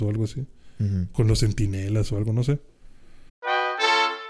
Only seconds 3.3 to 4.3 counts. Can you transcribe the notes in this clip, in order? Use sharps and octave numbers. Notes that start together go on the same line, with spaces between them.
F#4 B4 D#5 G5
C#4 F4 A4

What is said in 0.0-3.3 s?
o algo así, con los centinelas o algo, no sé.